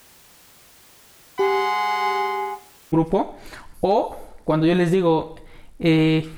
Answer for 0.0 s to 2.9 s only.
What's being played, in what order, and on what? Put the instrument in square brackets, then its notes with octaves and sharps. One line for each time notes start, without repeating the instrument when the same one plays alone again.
[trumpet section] G#3 F#5 C6 [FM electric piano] G4 [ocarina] G#5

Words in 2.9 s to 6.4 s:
grupo o cuando yo les digo eh,